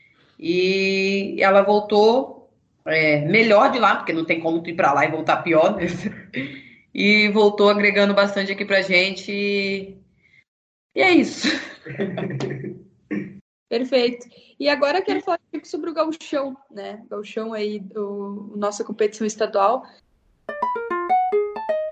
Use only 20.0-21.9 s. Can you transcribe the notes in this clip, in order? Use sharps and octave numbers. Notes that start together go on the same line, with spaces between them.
D5
B5
A#4
F4
F#5
G#4
A5
D#5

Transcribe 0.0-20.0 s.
E ela voltou é, melhor de lá, porque não tem como ir para lá e voltar pior, né? E voltou agregando bastante aqui pra gente. E é isso. Perfeito. E agora eu quero falar sobre o gauchão, né? Gauchão aí, o, nossa competição estadual.